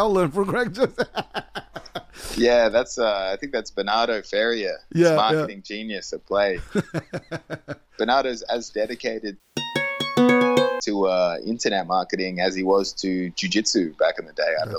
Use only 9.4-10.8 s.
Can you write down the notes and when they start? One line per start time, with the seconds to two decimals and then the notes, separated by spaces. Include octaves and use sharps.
9.57 A#5
9.76 C#5
10.00 C#6
10.17 B3
10.29 C#5
10.41 G#5
10.57 C5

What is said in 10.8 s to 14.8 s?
to uh, internet marketing as he was to jujitsu back in the day, I That's